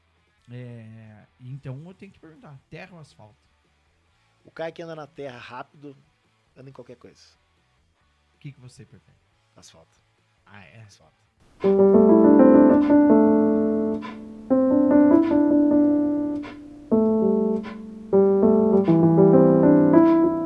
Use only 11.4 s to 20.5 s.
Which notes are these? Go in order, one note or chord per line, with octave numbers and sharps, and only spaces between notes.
G3
G3
A3
E4
D4
C4
D4
D4
D4
A3
C4
D4
D4
E4
D4
D4
D4
A3
G3
G3
A3
G3
E3
E3
G3
C4
D4
E4
E4